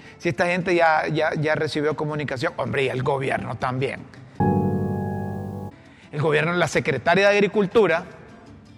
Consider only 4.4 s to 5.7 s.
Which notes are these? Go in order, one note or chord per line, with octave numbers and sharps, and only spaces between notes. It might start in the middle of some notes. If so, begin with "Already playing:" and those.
Already playing: A1 G2 D3 F#3 A#3 G#5